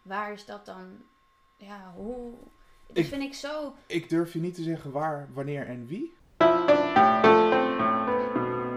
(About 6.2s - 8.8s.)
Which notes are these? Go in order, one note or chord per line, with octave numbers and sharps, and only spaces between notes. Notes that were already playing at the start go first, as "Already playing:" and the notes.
F3 E4 E5
D4 D5
A2 G4
F3 A3 A4
C4
A2
B3
B2